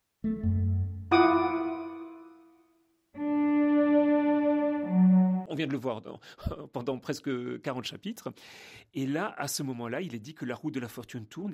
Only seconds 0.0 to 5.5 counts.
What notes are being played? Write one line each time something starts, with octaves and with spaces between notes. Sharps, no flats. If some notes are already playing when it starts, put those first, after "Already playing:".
A3
F#2
E4 F4 F#5 D6 D#6
D4
F#3